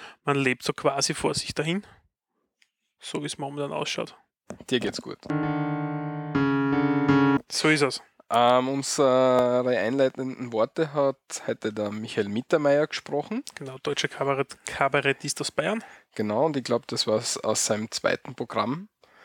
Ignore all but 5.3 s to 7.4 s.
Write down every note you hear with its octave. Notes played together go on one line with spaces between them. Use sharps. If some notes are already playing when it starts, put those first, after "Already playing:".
Already playing: D3 D#3
D3
C#3
D3
C#3